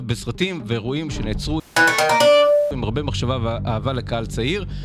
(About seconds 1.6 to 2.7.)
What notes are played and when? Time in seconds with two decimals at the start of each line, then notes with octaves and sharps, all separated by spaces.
1.76 E3
1.87 A3
1.98 D#3
2.09 A#3
2.20 D4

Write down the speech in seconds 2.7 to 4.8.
עם הרבה מחשבה ואהבה לקהל צעיר,